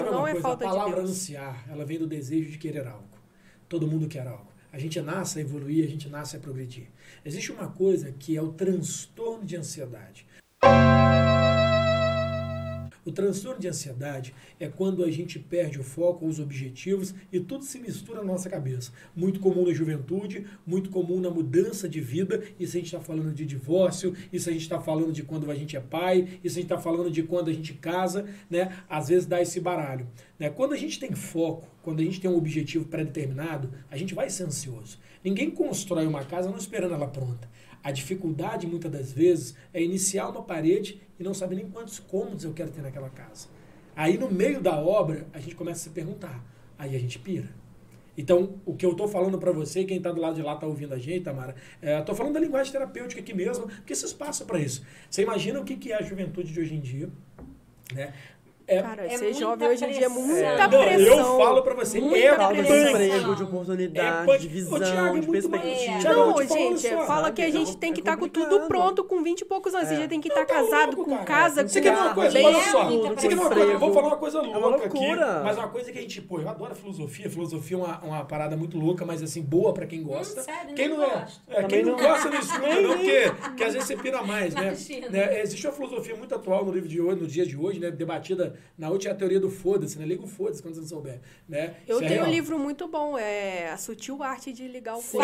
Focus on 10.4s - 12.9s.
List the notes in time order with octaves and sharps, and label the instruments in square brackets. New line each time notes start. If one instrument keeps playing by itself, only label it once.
[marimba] F#2 C#3 A#3 [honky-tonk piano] C5 C#5 G5 [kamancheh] E5